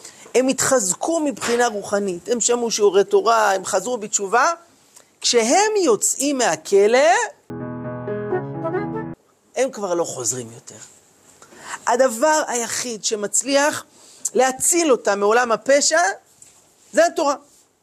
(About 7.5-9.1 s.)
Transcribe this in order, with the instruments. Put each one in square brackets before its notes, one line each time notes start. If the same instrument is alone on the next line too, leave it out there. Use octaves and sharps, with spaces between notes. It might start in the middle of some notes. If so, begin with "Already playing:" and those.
Already playing: [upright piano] E2 B2 G#3
B2
B2
G#3
[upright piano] C#3 [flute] F#4
[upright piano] E3
[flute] E4
F#4
[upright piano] E2 [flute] G#4
[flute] A4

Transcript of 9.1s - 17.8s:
הם כבר לא חוזרים יותר. הדבר היחיד שמצליח להציל אותם מעולם הפשע, זה התורה.